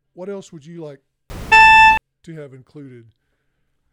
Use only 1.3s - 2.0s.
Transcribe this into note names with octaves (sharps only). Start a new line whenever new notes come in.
A5